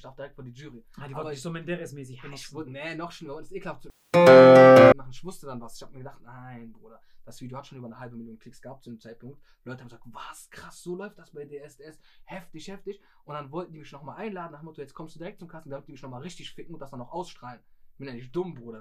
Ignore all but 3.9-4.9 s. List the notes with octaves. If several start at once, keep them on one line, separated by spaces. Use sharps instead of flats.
F3
C3
G4
A#2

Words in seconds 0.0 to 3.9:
Ich darf direkt vor die Jury. Ah, die wollten ich- so Menderes-mäßig Ich wurde, nee, noch schlimmer, wollte es ekelhaft zu